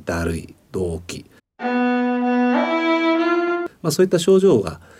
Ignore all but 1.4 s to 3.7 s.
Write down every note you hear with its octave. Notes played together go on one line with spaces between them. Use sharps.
B3
B3
E4
F4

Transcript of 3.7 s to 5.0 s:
まあ、そういった症状が